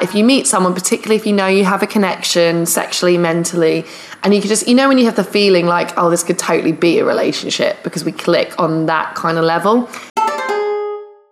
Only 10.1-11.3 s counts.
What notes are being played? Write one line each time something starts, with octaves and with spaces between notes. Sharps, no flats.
A4
D5
C5
G#4